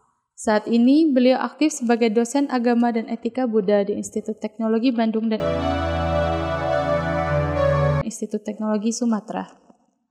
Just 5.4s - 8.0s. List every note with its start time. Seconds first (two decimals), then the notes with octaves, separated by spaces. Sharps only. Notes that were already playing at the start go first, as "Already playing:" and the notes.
Already playing: E2 C#3 E3 D5 E5
5.58 F#5
6.15 E5
6.70 D5
7.26 E2 D3 D5
7.55 C#5